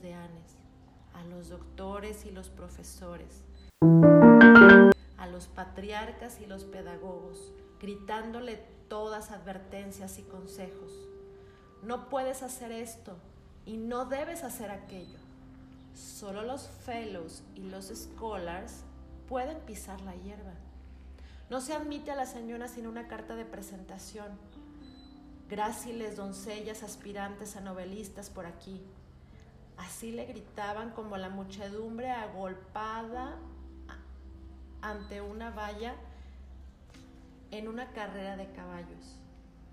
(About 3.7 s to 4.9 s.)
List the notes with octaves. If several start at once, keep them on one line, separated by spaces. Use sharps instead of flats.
E3
D4
A#3
A#3 G6
F6
G3
G6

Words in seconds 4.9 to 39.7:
a los patriarcas y los pedagogos, gritándole todas advertencias y consejos. No puedes hacer esto y no debes hacer aquello. Solo los fellows y los scholars pueden pisar la hierba. No se admite a la señora sin una carta de presentación. Gráciles doncellas aspirantes a novelistas por aquí. Así le gritaban como la muchedumbre agolpada ante una valla en una carrera de caballos.